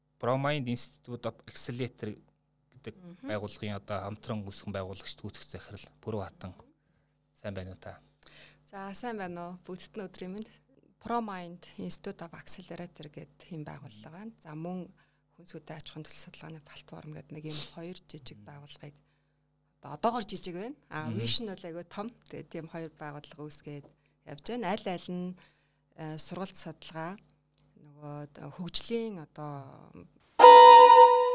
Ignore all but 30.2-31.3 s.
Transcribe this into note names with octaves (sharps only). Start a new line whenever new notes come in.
B4 A#5